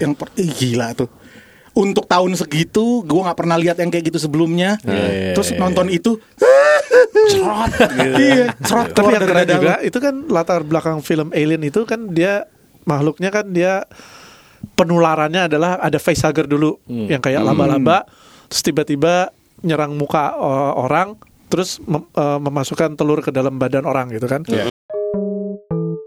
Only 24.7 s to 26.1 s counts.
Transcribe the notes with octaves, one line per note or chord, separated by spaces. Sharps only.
G#4 D#5
G3
E3 A4